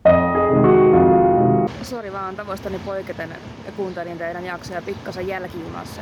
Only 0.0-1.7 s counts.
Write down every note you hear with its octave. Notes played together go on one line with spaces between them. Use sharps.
F2 D#5
G#4
C3 D#3 G#3
F#4
F2 F4
C3 D#3 G#3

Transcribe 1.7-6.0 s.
sori vaan tavoistani poiketen kuuntelin teidän jaksoja pikkasen jälkijunassa.